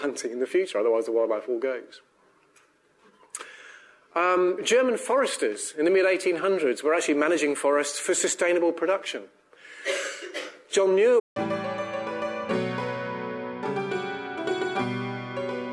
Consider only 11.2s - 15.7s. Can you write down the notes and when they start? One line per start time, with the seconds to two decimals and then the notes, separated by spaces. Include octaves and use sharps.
11.36 A2 E3 G3 D5
11.50 D5
11.64 C#5
11.78 D5
11.93 C#5
12.07 B4
12.22 D5
12.49 B2 F#3 A3 C#5
12.78 B4
13.63 C#3 G3 A4
13.76 G4
13.91 F#4
14.37 E4
14.47 F#4
14.61 F#4
14.75 G3 G4
14.79 B2
15.36 C#5
15.49 B4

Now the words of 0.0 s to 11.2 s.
hunting in the future, otherwise the wildlife all goes. Um, German foresters in the mid 1800s were actually managing forests for sustainable production. John Muir